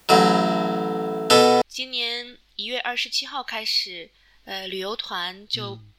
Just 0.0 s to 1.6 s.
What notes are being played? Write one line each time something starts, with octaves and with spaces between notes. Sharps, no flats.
A1 A2 F#3
B2 B3 A4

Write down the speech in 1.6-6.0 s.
今年一月二十七号开始，呃，旅游团就